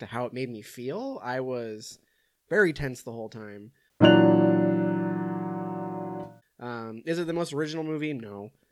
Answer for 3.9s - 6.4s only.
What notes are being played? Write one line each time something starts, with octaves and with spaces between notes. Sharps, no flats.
A#2 E3 F#3 D4 F#6 F7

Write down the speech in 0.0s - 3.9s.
to how it made me feel, I was very tense the whole time.